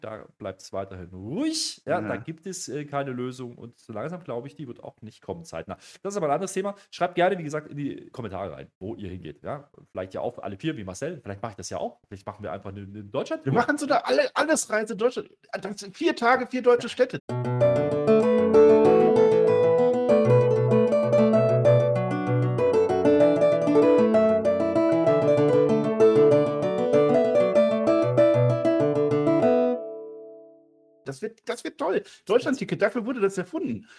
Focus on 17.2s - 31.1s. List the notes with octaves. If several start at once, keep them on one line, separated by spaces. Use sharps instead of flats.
B2
B2
F#2 D5
D3
D3
A3
A3 B4
F#2
D4 A4
A3
E3 F#4
B3
E3 A4
E3
A2 B4
E3
B3
B3
A3 D5
B2 B4
B2
A4
B2
A3 B4
A3 D5
B2
D5
A3
B2 E5
B2
B2 D5
B2
F#3
D4
B2
F#3
F#2 B4
F#2 A4
F#2 F#4
D4 A4
E3 D5
E3
D5
E3
D5
D4
A4
E4 B4
A3
F#2 E5
F#2
F#2 D5
E4
E4
E3
D3 E5
D3
D5
D3
D3 B4
A3 A4
A3
E4 A4
D3
D3 D5
D3
F#3 D5
B3
D3 D5
B3
E5
B3
D5
F#3
A3 D5
A3
E4 D5
B2
E4 D5
B2
E4
E4
D3
D3
D3
E4
B3 E5